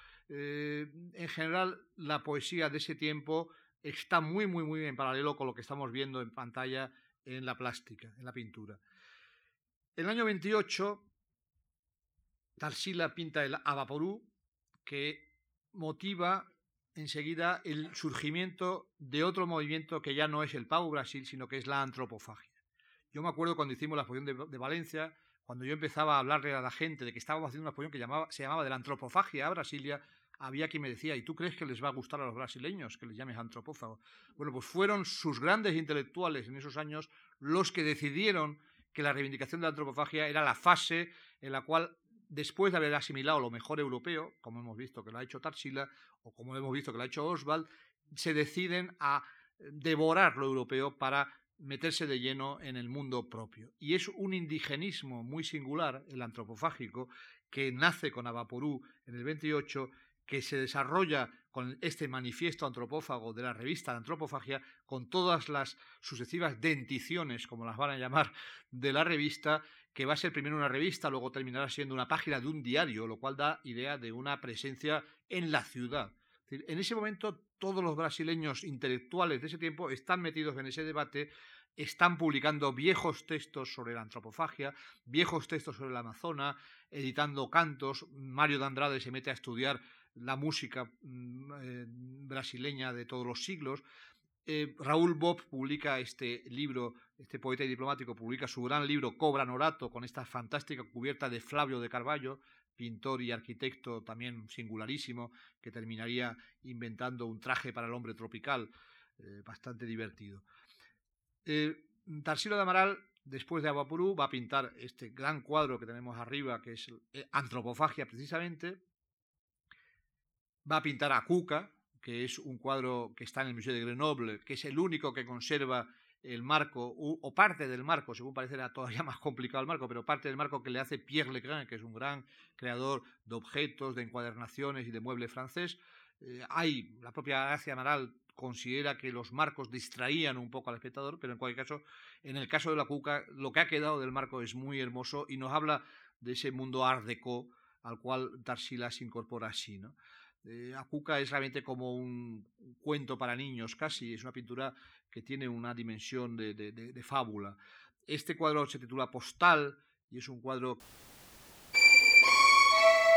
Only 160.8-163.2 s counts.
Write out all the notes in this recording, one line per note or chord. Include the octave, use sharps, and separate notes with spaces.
D7
C#6
E5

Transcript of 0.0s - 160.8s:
en general, la poesía de ese tiempo está muy, muy, muy en paralelo con lo que estamos viendo en pantalla en la plástica, en la pintura. En el año 28, Tarsila pinta el Avaporú, que motiva enseguida el surgimiento de otro movimiento que ya no es el Pau Brasil, sino que es la antropofagia. Yo me acuerdo cuando hicimos la exposición de, Valencia, cuando yo empezaba a hablarle a la gente de que estábamos haciendo una exposición que se llamaba de la antropofagia a Brasilia, había quien me decía, ¿y tú crees que les va a gustar a los brasileños que les llames antropófago? Bueno, pues fueron sus grandes intelectuales en esos años los que decidieron que la reivindicación de la antropofagia era la fase en la cual después de haber asimilado lo mejor europeo, como hemos visto que lo ha hecho Tarsila o como hemos visto que lo ha hecho Oswald, se deciden a devorar lo europeo para meterse de lleno en el mundo propio. Y es un indigenismo muy singular, el antropofágico, que nace con Avaporú en el 28, que se desarrolla con este manifiesto antropófago de la revista de Antropofagia, con todas las sucesivas denticiones, como las van a llamar, de la revista, que va a ser primero una revista, luego terminará siendo una página de un diario, lo cual da idea de una presencia en la ciudad. En ese momento todos los brasileños intelectuales de ese tiempo están metidos en ese debate están publicando viejos textos sobre la antropofagia, viejos textos sobre la Amazona, editando cantos. Mario de Andrade se mete a estudiar la música mm, eh, brasileña de todos los siglos. Eh, Raúl Bob publica este libro, este poeta y diplomático publica su gran libro Cobra Norato con esta fantástica cubierta de Flavio de Carballo, pintor y arquitecto también singularísimo, que terminaría inventando un traje para el hombre tropical eh, bastante divertido. Eh, Tarsilo de Amaral, después de Aguapurú, va a pintar este gran cuadro que tenemos arriba, que es Antropofagia precisamente. Va a pintar a Cuca, que es un cuadro que está en el Museo de Grenoble, que es el único que conserva el marco, o parte del marco, según parece era todavía más complicado el marco, pero parte del marco que le hace Pierre Legrand, que es un gran creador de objetos, de encuadernaciones y de mueble francés. Eh, hay, la propia Gracia Amaral considera que los marcos distraían un poco al espectador, pero en cualquier caso, en el caso de la Cuca, lo que ha quedado del marco es muy hermoso y nos habla de ese mundo art al cual Tarsila se incorpora así. ¿no? Eh, Cuca es realmente como un cuento para niños casi, es una pintura que tiene una dimensión de fábula. Este cuadro se titula Postal, y es un cuadro